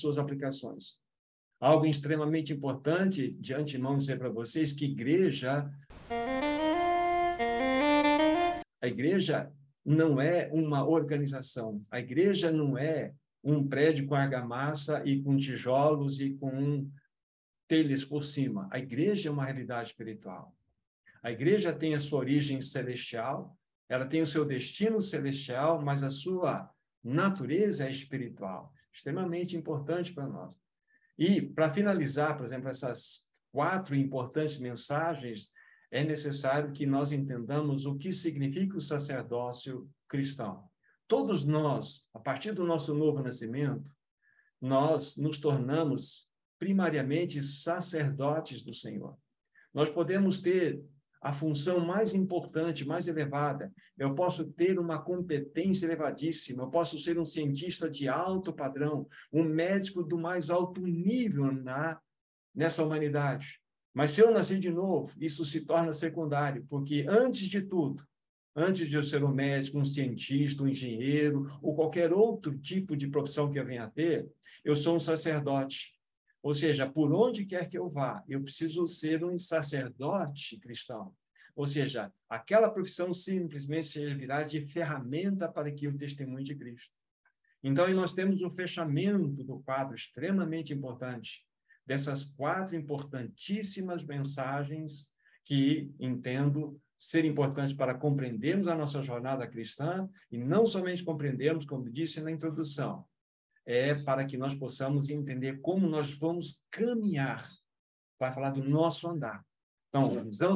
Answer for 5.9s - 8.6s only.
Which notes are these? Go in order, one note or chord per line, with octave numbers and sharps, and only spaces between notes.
A#3
C4
D4
D#4
F4
A#3
C4
D4
D4
D#4
F4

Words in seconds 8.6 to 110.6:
a igreja não é uma organização. A igreja não é um prédio com argamassa e com tijolos e com telhas por cima. A igreja é uma realidade espiritual. A igreja tem a sua origem celestial, ela tem o seu destino celestial, mas a sua natureza é espiritual. Extremamente importante para nós. E, para finalizar, por exemplo, essas quatro importantes mensagens, é necessário que nós entendamos o que significa o sacerdócio cristão. Todos nós, a partir do nosso novo nascimento, nós nos tornamos primariamente sacerdotes do Senhor. Nós podemos ter a função mais importante, mais elevada. Eu posso ter uma competência elevadíssima, eu posso ser um cientista de alto padrão, um médico do mais alto nível na nessa humanidade. Mas se eu nascer de novo, isso se torna secundário, porque antes de tudo, antes de eu ser um médico, um cientista, um engenheiro, ou qualquer outro tipo de profissão que eu venha a ter, eu sou um sacerdote. Ou seja, por onde quer que eu vá, eu preciso ser um sacerdote cristão. Ou seja, aquela profissão simplesmente servirá de ferramenta para que o testemunho de Cristo. Então, nós temos o fechamento do quadro extremamente importante, dessas quatro importantíssimas mensagens que entendo ser importantes para compreendermos a nossa jornada cristã e não somente compreendermos, como disse na introdução, é para que nós possamos entender como nós vamos caminhar, para falar do nosso andar. Então, visão